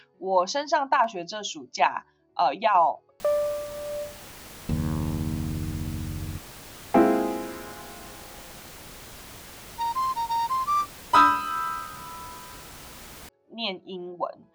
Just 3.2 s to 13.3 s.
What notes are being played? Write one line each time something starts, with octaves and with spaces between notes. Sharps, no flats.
D5
F#1 D#2
G#3 A#3 C4 E4 F4 G#4
A#5
C6
A#5
A#5
C6
D6
B5 D#6 E6 G6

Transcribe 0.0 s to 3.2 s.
我升上大学这暑假，呃，要